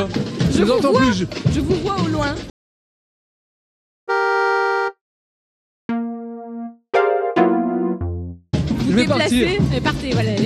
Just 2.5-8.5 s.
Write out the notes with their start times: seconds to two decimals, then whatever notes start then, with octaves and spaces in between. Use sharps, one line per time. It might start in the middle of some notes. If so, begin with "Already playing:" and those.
4.09 G4 A#4
5.89 A#3
6.94 G4 G#4 A#4 C5 D5 F5
7.36 F#3 A#3 B3 E4 F4
8.01 F2